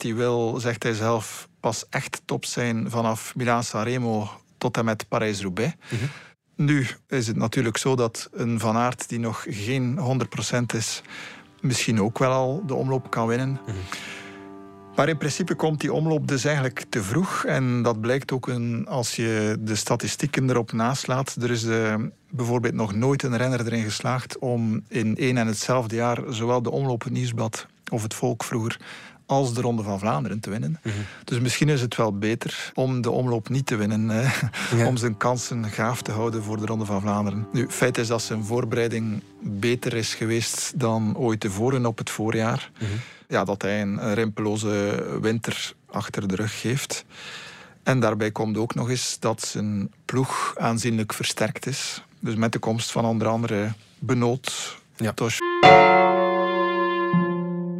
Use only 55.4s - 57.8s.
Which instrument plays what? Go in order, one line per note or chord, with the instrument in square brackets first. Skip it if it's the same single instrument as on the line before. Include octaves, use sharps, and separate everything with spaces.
[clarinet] F4
[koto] F#3 F5 [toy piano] A4 F#5
[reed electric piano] F3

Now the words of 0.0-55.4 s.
die wil, zegt hij zelf, pas echt top zijn vanaf Milaan-Sanremo tot en met Parijs-Roubaix. Mhm. Nu is het natuurlijk zo dat een Van Aert die nog geen 100% is, misschien ook wel al de omloop kan winnen. Mhm. Maar in principe komt die omloop dus eigenlijk te vroeg. En dat blijkt ook een, als je de statistieken erop naslaat. Er is uh, bijvoorbeeld nog nooit een renner erin geslaagd om in één en hetzelfde jaar zowel de omloop het nieuwsblad of het volk vroeger als de Ronde van Vlaanderen te winnen. Mhm. Dus misschien is het wel beter om de omloop niet te winnen. Om zijn kansen gaaf te houden voor de Ronde van Vlaanderen. Nu, feit is dat zijn voorbereiding beter is geweest dan ooit tevoren op het voorjaar. Mhm. Ja, dat hij een rimpeloze winter achter de rug heeft. En daarbij komt ook nog eens dat zijn ploeg aanzienlijk versterkt is. Dus met de komst van onder andere Benoot, ja. Tosh